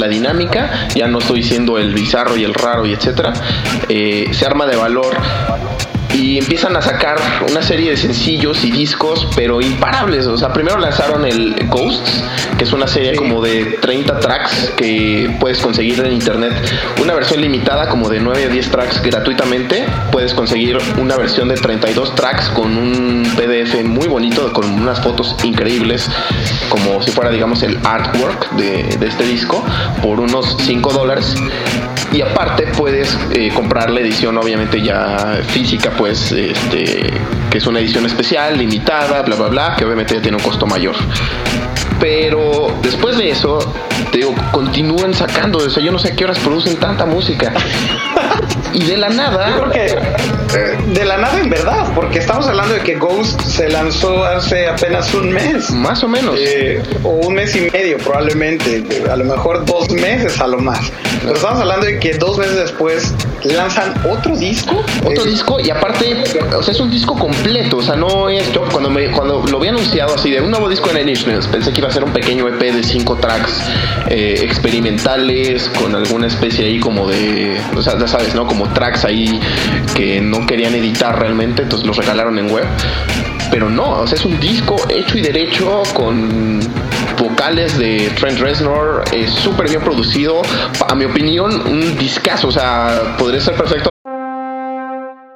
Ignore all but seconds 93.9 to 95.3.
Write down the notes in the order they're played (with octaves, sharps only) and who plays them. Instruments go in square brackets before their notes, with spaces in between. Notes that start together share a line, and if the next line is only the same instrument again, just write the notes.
[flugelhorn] C4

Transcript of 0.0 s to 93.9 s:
la dinámica, ya no estoy siendo el bizarro y el raro y etcétera, eh, se arma de valor y empiezan a sacar una serie de sencillos y discos, pero imparables. O sea, primero lanzaron el Ghosts, que es una serie como de 30 tracks que puedes conseguir en internet. Una versión limitada como de 9 a 10 tracks gratuitamente. Puedes conseguir una versión de 32 tracks con un PDF muy bonito, con unas fotos increíbles, como si fuera, digamos, el artwork de, de este disco, por unos 5 dólares. Y aparte puedes eh, comprar la edición obviamente ya física, pues, este, que es una edición especial, limitada, bla, bla, bla, que obviamente ya tiene un costo mayor. Pero después de eso, te digo, continúan sacando. O sea, yo no sé a qué horas producen tanta música. y de la nada. Yo creo que de la nada en verdad, porque estamos hablando de que Ghost se lanzó hace apenas un mes. Más o menos. Eh, o un mes y medio, probablemente. A lo mejor dos meses a lo más. Pero estamos hablando de que dos meses después lanzan otro disco. Otro eh, disco, y aparte, o sea, es un disco completo. O sea, no es. Yo cuando, me, cuando lo había anunciado así de un nuevo disco en Enigmas, pensé que iba a ser un pequeño EP de cinco tracks eh, experimentales con alguna especie ahí como de, o sea, ya sabes, ¿no? Como tracks ahí que no querían editar realmente, entonces los regalaron en web. Pero no, o sea, es un disco hecho y derecho con vocales de Trent Reznor, es súper bien producido. A mi opinión, un discazo, o sea, podría ser perfecto